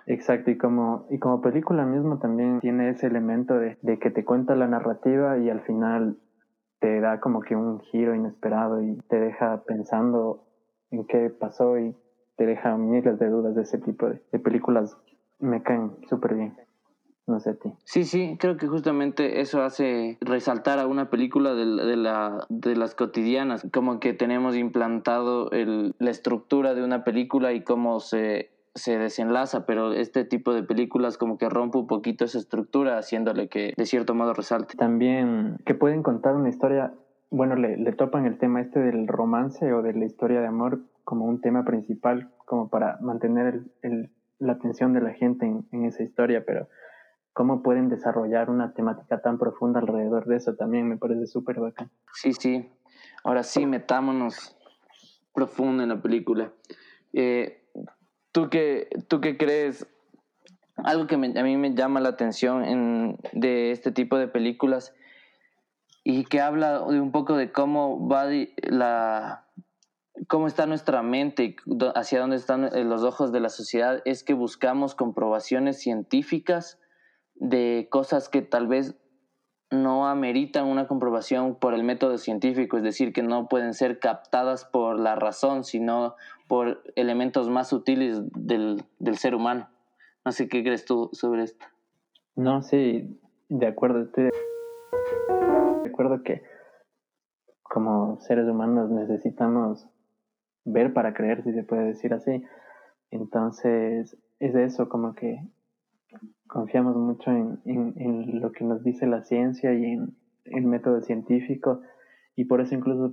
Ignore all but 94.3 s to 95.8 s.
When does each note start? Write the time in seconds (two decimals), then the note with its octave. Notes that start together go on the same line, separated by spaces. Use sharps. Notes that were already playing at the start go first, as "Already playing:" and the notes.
Already playing: A#4
94.93 B4
95.12 A#4
95.29 F#4
95.41 F4
95.49 D4
95.54 D#4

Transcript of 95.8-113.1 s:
acuerdo que como seres humanos necesitamos ver para creer, si se puede decir así. Entonces, es eso, como que confiamos mucho en, en, lo que nos dice la ciencia y en el método científico. Y por eso incluso